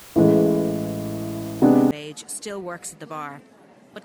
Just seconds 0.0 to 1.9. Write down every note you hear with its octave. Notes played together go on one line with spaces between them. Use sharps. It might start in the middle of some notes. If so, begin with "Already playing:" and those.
A1 A2 E3 G#3
C3 G#3 B3 D4 G#4